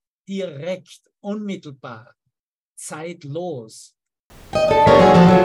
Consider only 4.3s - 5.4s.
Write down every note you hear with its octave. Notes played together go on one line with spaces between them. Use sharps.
D#5 G5
D4 A4
B3 D4 F4 G4 A#4 C#5
F#3 G#3 F#4 G#4 C#5
F3 F#4 A4 B4
F#3 G3 F4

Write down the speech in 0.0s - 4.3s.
direkt, unmittelbar, zeitlos,